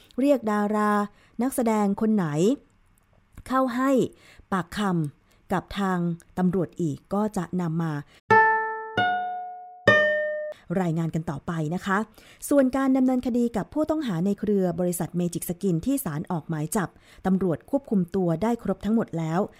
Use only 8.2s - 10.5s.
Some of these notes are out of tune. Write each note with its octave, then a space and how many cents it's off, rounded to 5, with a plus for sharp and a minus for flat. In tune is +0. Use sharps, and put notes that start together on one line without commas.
A4 +5
F#5 -35
D#5 -45